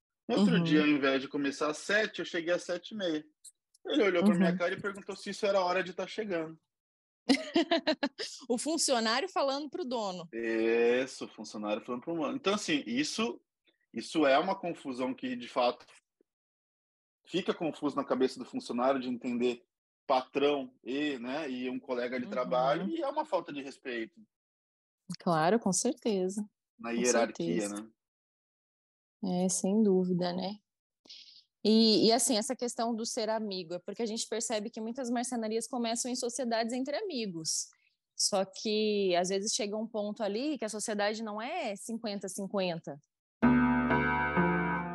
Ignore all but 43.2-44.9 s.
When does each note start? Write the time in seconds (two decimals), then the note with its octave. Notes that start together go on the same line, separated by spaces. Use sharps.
43.42 D2 B3
43.90 D2
44.37 F3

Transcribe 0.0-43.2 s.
No outro uhum. dia, ao invés de começar às sete, eu cheguei às sete e meia. Ele olhou uhum. para minha cara e perguntou se isso era hora de estar tá chegando. o funcionário falando para o dono. Isso, o funcionário falando para o dono. Então, assim, isso, isso é uma confusão que, de fato, fica confuso na cabeça do funcionário de entender patrão e, né, e um colega de uhum. trabalho e é uma falta de respeito. Claro, com certeza. Na com hierarquia, certeza. né? É, sem dúvida, né? E, e, assim, essa questão do ser amigo, é porque a gente percebe que muitas marcenarias começam em sociedades entre amigos. Só que às vezes chega um ponto ali que a sociedade não é 50-50